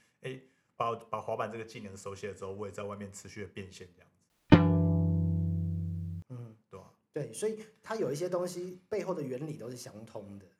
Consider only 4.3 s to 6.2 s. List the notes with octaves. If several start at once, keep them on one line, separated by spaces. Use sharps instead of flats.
F#2 E3 D4